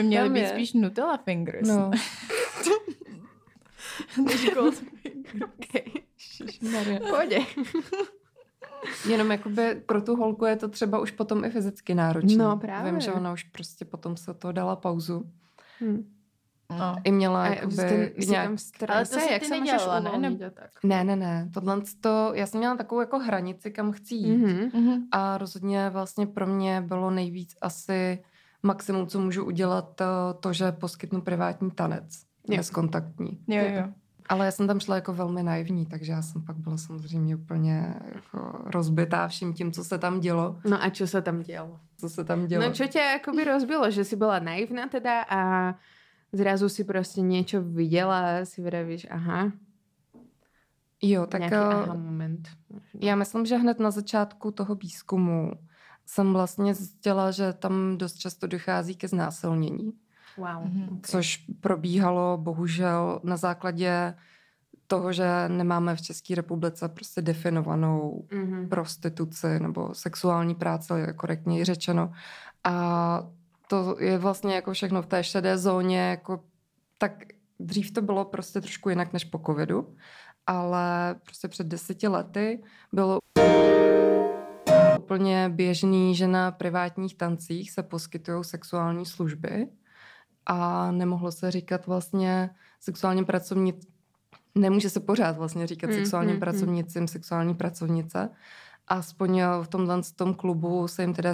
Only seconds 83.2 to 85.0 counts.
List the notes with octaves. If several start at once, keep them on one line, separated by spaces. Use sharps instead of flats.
G3 D#4 F4 G#4 A#4
C3 D#3 F3 D#5 A5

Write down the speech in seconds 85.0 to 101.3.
úplně běžný, že na privátních tancích se poskytují sexuální služby a nemohlo se říkat vlastně sexuálním pracovnic, nemůže se pořád vlastně říkat Hmm, sexuálním hmm, hmm. pracovnicím, sexuální pracovnice. Aspoň v tomhle v tom klubu se jim teda